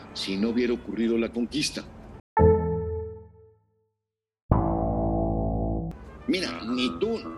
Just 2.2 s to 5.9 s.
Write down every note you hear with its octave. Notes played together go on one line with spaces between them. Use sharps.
E2 G#2 A4
A1 G2 E3